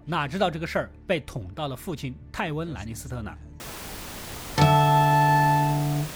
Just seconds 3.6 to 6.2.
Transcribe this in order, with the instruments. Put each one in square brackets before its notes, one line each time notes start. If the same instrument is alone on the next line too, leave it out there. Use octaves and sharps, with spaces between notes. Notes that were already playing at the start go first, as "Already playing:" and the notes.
[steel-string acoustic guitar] D3 E5 [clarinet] A5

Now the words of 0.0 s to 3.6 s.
哪知道这个事儿被捅到了父亲泰温·兰尼斯特那儿，